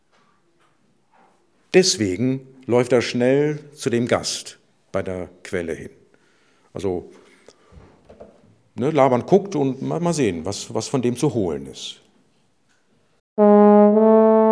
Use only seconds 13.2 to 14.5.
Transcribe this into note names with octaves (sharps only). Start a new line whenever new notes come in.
G#3
A3